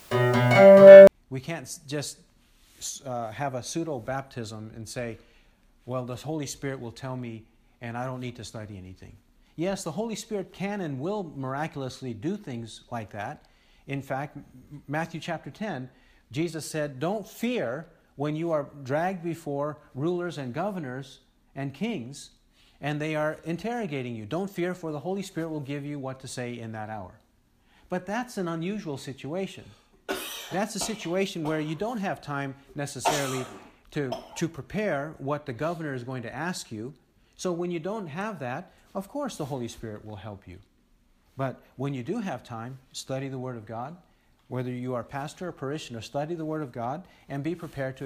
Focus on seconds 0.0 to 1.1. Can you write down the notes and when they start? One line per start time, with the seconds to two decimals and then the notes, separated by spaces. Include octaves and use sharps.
0.11 B2
0.34 B2
0.51 F#5
0.55 G3 F5
0.77 D3
0.87 F#5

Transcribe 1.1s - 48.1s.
We can't just uh, have a pseudo baptism and say, well, the Holy Spirit will tell me, and I don't need to study anything. Yes, the Holy Spirit can and will miraculously do things like that. In fact, Matthew chapter 10, Jesus said, Don't fear when you are dragged before rulers and governors and kings, and they are interrogating you. Don't fear, for the Holy Spirit will give you what to say in that hour. But that's an unusual situation. That's a situation where you don't have time necessarily to, to prepare what the governor is going to ask you. So when you don't have that, of course the Holy Spirit will help you. But when you do have time, study the Word of God. Whether you are pastor or parishioner, study the Word of God and be prepared to